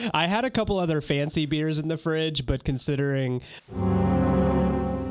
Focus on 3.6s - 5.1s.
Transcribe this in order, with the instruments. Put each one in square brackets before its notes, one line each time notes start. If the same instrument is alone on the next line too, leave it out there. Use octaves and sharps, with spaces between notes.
[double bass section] D2 G2 C#3 F#3 C4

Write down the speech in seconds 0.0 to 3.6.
I had a couple other fancy beers in the fridge, but considering